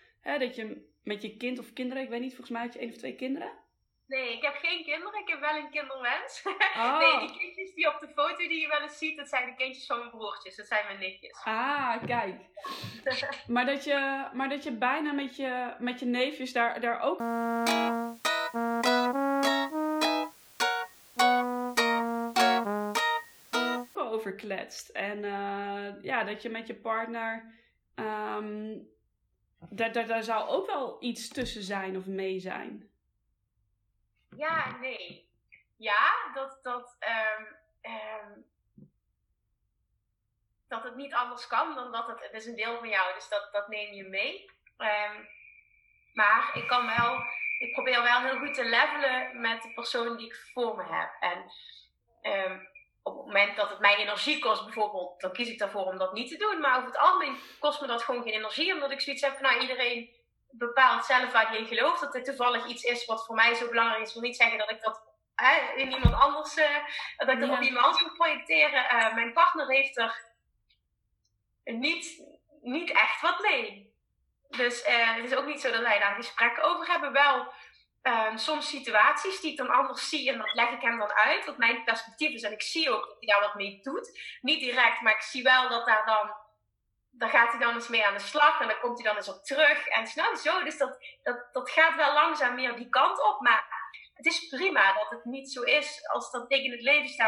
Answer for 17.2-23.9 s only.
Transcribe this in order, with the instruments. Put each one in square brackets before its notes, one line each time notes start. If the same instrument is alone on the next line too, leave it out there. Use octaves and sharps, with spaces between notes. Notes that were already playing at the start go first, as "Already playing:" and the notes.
Already playing: [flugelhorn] A#3
[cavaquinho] E4 G#4 C#5
E4 B4 D#5 A#5
[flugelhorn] A#3
[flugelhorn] B3 [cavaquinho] B4 E5 B5
[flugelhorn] C#4
[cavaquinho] C#5 E5 A#5
[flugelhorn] D#4
[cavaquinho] B4 E5 G#5
A#4 C#5 F#5
[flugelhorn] B3 [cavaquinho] C#5 F#5 C#6
[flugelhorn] A#3 [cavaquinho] A#4 D#5 A#5 C#6
[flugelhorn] A#3 [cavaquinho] F#4 A#4 C#5 E5
[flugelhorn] G#3
[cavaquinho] A#4 D#5 A#5
[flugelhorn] B3 [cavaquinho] E4 A#4 D#5